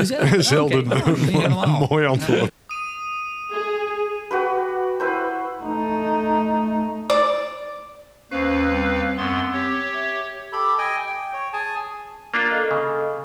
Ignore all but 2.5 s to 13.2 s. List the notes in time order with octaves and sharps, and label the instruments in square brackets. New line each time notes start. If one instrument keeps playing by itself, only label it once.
[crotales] D#6 D#7
[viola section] G#4
[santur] F#4 G4 B4
E4 B4 C5
[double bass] A3 D#4
[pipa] D5
[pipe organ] D#2 B4 F5 [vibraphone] C#4 C5
[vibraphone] G3 C4
[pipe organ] F#2 B3 C6 [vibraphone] C4 E6
[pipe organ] G4 C#5
[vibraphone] E5
[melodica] G4 A4 B5
D#5 G5 G#5
G5
C#5
G#4 G#5 A5
[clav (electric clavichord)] A#3 D4 F4
[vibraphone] A4 D#5 F5
[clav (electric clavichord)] C#3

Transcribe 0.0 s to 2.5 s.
Zelden. Je helemaal- Mooi antwoord.